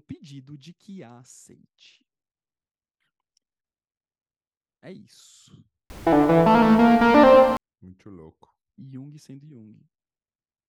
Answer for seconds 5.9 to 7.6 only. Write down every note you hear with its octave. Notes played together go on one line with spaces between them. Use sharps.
E3
D3
E3
A3
A#3
A3
A#3
A#3
D4
C4